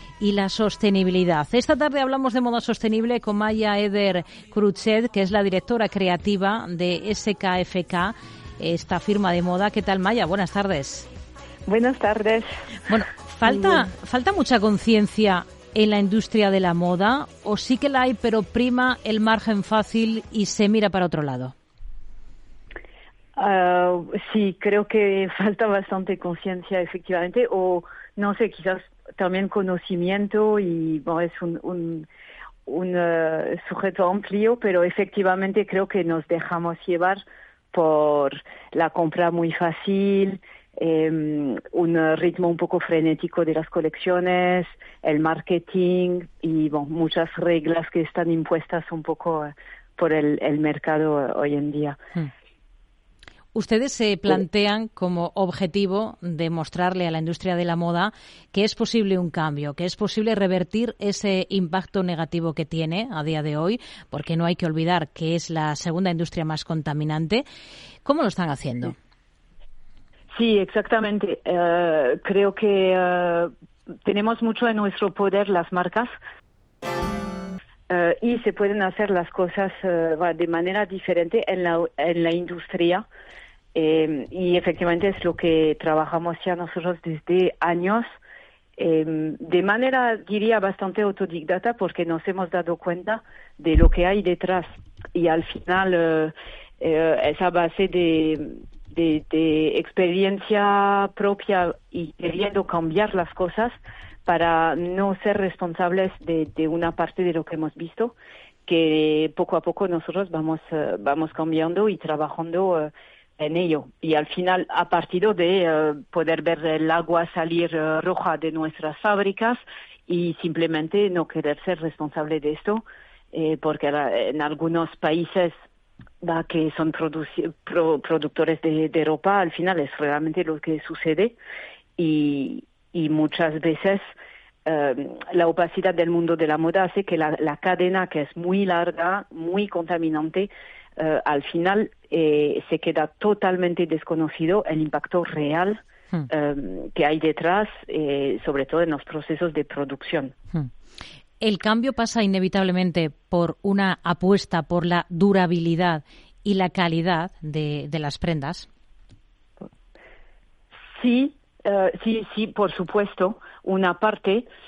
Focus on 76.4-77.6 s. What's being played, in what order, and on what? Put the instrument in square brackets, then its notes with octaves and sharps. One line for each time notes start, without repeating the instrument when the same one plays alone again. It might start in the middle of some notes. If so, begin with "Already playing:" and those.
[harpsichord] C#3 F3 D5 [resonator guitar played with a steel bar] G3 A3 C5
[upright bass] F#3 G#3 [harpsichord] F#5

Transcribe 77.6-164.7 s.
eh, y se pueden hacer las cosas de manera diferente en la, en la industria. Eh, y efectivamente es lo que trabajamos ya nosotros desde años, eh, de manera, diría, bastante autodidacta, porque nos hemos dado cuenta de lo que hay detrás. Y al final, eh, eh esa base de, de, experiencia propia y queriendo cambiar las cosas para no ser responsables de, de una parte de lo que hemos visto, que poco a poco nosotros vamos, uh, vamos cambiando y trabajando en ello. Y al final, a partir de eh, poder ver el agua salir eh, roja de nuestras fábricas y simplemente no querer ser responsable de esto, eh, porque en algunos países que son productores de, ropa, al final es realmente lo que sucede y, y muchas veces la opacidad del mundo de la moda hace que la cadena, que es muy larga, muy contaminante, eh, al final eh, se queda totalmente desconocido el impacto real hmm. eh, que hay detrás, sobre todo en los procesos de producción. Hmm. El cambio pasa inevitablemente por una apuesta por la durabilidad y la calidad de, las prendas. Sí, sí, sí, por supuesto, una parte,